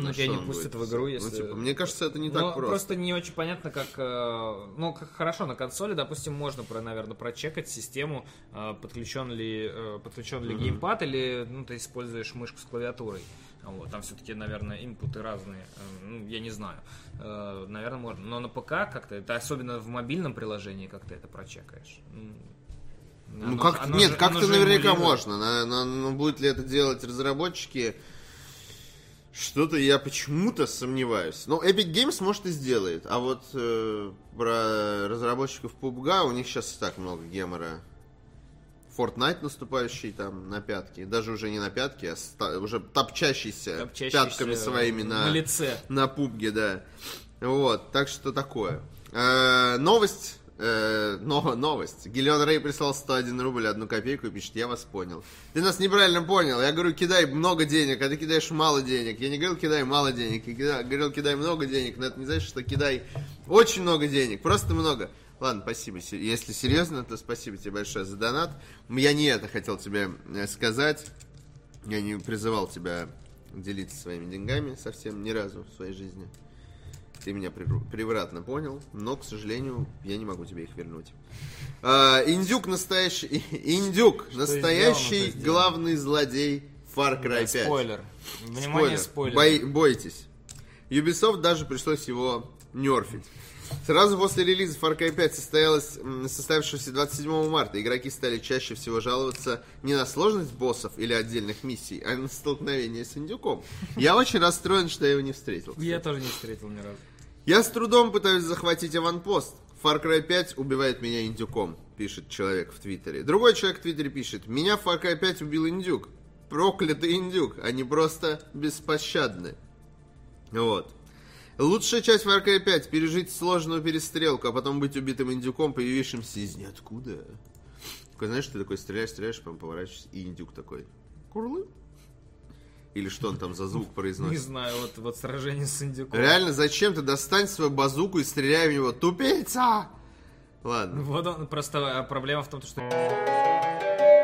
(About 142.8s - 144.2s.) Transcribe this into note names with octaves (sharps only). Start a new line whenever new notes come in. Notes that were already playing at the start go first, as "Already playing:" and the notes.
Already playing: B2
E3
G#3
C#4
E3
E3
G3
C#4